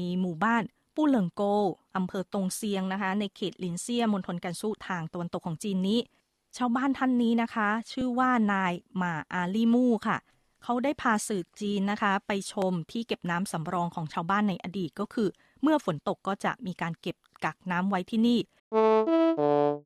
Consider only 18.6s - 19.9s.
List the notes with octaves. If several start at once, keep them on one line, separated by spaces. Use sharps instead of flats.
A3
E4
D3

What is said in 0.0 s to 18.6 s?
หมู่บ้านปู้เหลิงโกอำเภอตงเซียงนะคะ ในเขตลินเซียมณฑลกันสู้ทางตะวันตกของจีนนี้ชาวบ้านท่านนี้นะคะ ชื่อว่านายหมาอาลีมู่ค่ะเขาได้พาสื่อจีนนะคะ ไปชมที่เก็บน้ำสำรองของชาวบ้านในอดีตก็คือเมื่อฝนตกก็จะมีการเก็บกักน้ำไว้ที่นี่